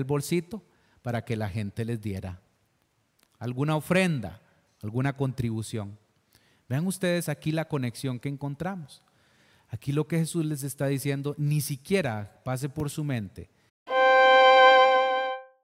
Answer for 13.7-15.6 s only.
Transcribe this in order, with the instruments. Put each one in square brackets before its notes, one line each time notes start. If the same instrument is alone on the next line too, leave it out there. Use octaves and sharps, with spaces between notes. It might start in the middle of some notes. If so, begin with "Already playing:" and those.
[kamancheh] C5 G5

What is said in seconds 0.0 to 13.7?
el bolsito para que la gente les diera alguna ofrenda, alguna contribución. Vean ustedes aquí la conexión que encontramos. Aquí lo que Jesús les está diciendo, ni siquiera pase por su mente